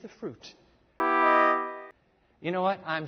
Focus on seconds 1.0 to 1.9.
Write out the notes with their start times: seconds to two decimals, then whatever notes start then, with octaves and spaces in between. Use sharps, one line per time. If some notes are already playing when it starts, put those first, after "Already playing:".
Already playing: B3 E4 G4
1.22 D#5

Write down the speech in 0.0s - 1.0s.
the fruit?